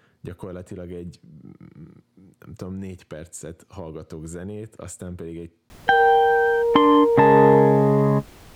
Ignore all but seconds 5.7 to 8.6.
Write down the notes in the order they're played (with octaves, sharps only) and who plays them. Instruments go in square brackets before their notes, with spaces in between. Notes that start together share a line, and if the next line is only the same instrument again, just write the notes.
[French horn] A#4 [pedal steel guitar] G5
[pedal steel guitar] D4 C6
C#3 G#3 A5